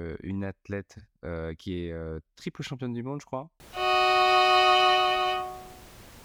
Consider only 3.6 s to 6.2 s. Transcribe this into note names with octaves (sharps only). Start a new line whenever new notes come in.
F#4 D#5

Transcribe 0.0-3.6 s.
une athlète qui est triple championne du monde, je crois.